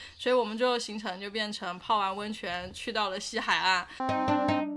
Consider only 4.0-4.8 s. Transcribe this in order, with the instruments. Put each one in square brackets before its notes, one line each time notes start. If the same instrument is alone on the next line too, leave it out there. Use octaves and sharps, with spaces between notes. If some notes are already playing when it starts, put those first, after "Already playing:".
Already playing: [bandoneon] C4
[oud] D#4
D4
D#4